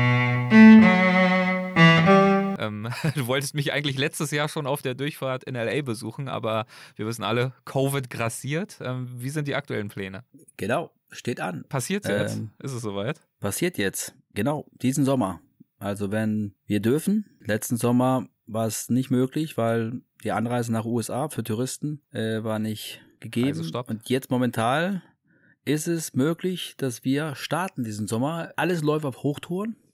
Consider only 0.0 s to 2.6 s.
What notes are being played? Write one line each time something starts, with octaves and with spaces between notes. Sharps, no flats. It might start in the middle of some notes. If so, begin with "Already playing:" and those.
Already playing: B2
A3
F#3
E3
G3